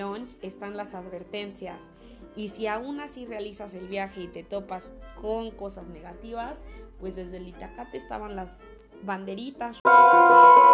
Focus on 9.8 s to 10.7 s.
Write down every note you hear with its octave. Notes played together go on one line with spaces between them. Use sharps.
B4 C5 F5 F#5
B4
F4
B4 E6
C#6
B4 C#5 F5